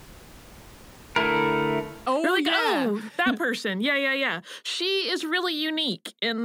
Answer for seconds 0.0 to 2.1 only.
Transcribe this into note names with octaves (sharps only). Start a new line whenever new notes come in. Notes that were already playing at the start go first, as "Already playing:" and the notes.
D3 A3 E4 A#4